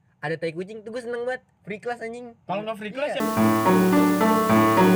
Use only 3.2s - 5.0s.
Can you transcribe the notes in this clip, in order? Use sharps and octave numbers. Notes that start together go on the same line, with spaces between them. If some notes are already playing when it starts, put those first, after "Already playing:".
Already playing: A3
A2
F#3
D4
A3
A2
F#3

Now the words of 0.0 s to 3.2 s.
Ada tai kucing tuh gue seneng banget. Free class anjing. Kalau nggak free class Iya.